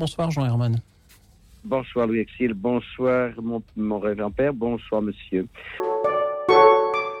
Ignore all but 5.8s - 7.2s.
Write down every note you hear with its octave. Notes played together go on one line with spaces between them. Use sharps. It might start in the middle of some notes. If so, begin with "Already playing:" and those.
Already playing: F#4 A4 C#5
D5
F#4 A4 C#5 C#6
D6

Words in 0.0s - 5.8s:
Bonsoir Jean Herman. Bonsoir Louis Exil, bonsoir mon, révérend père, bonsoir monsieur.